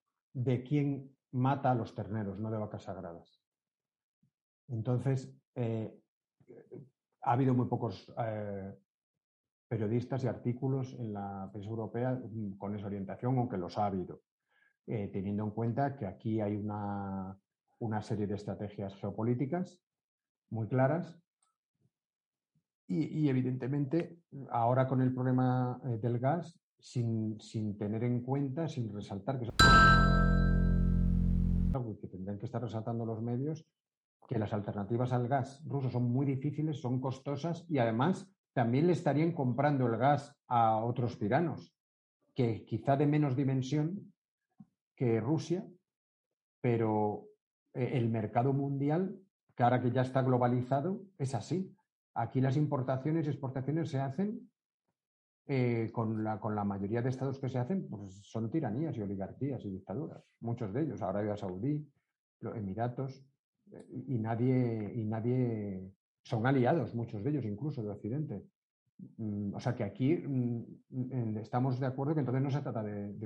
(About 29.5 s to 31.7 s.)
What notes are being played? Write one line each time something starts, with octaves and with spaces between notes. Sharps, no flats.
F1 E6 G6